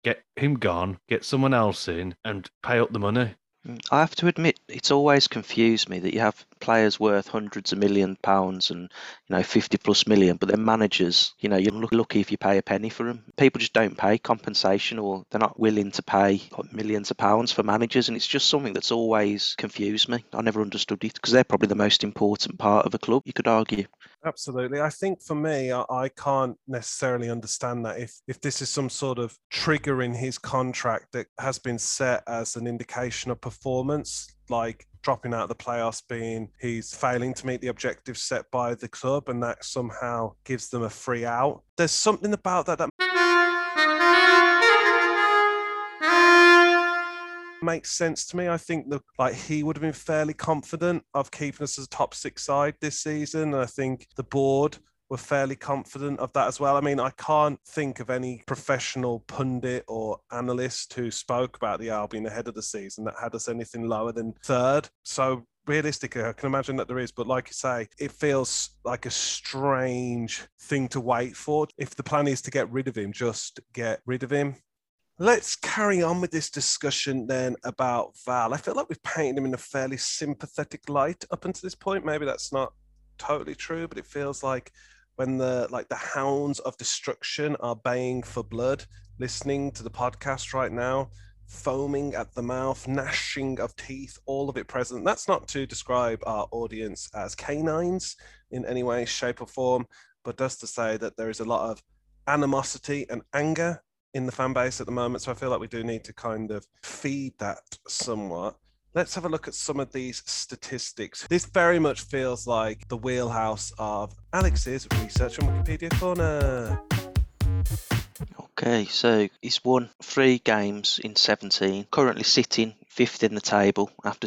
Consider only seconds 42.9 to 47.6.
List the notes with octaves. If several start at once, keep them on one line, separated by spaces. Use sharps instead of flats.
F#4
F4
D#4
F4
F#4
F4
A#4
G#4
F4
F4
G#4
D#4
F4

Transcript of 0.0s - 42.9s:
Get him gone, get someone else in, and pay up the money. Mm, I have to admit, it's always confused me that you have players worth hundreds of million pounds and you know 50 plus million, but then managers, you know, you're lucky if you pay a penny for them. People just don't pay compensation, or they're not willing to pay millions of pounds for managers, and it's just something that's always confused me. I never understood it because they're probably the most important part of a club. You could argue. Absolutely. I think for me, I, I, can't necessarily understand that if if this is some sort of trigger in his contract that has been set as an indication of performance, like dropping out of the playoffs being he's failing to meet the objectives set by the club and that somehow gives them a free out there's something about that that